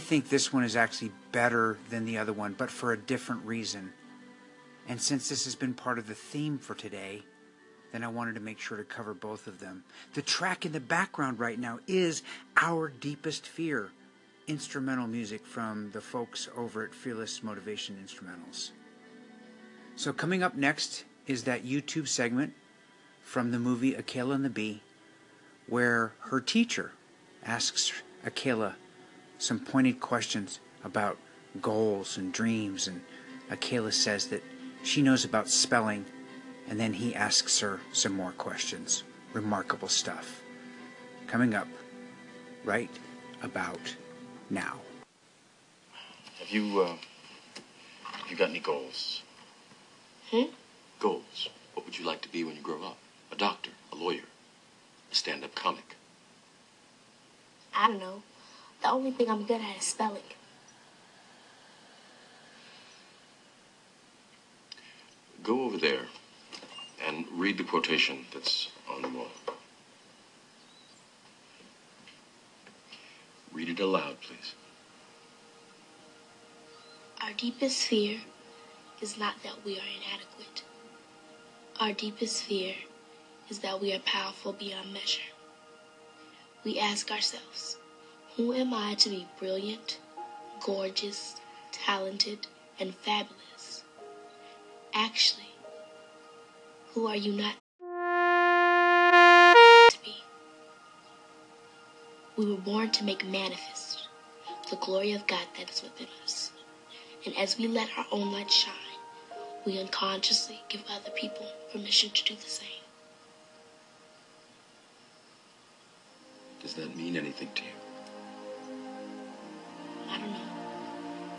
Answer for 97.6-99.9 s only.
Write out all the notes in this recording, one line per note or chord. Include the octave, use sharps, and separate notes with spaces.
F4
F4
A#4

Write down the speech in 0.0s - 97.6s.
think this one is actually better than the other one, but for a different reason. And since this has been part of the theme for today, then I wanted to make sure to cover both of them. The track in the background right now is Our Deepest Fear, instrumental music from the folks over at Fearless Motivation Instrumentals. So, coming up next is that YouTube segment from the movie Akeelah and the Bee, where her teacher asks Akeelah some pointed questions about goals and dreams, and Akeelah says that she knows about spelling, and then he asks her some more questions. Remarkable stuff. Coming up right about now. Have you, uh, have you got any goals? Hmm? Goals. What would you like to be when you grow up? A doctor, a lawyer, a stand-up comic. I don't know. The only thing I'm good at is spelling. Go over there and read the quotation that's on the wall. Read it aloud, please. Our deepest fear is not that we are inadequate. Our deepest fear is that we are powerful beyond measure. We ask ourselves, who am I to be brilliant, gorgeous, talented, and fabulous? Actually, who are you not